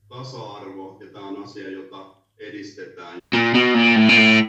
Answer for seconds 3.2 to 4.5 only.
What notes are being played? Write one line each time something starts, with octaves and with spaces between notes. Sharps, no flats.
A#2
B2
A#2
A2
A#2
A2